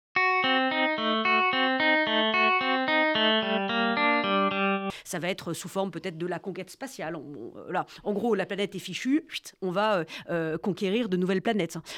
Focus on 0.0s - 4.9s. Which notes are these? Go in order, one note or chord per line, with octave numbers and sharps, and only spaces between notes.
F#4
C4
D#4
A3
F#4
C4
D#4
A3
F#4
C4
D#4
A3
G3
A#3
D4
G3
G3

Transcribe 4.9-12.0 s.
Ça va être sous forme peut-être de la conquête spatiale. Euh, En gros, la planète est fichue, on va euh, euh, conquérir de nouvelles planètes.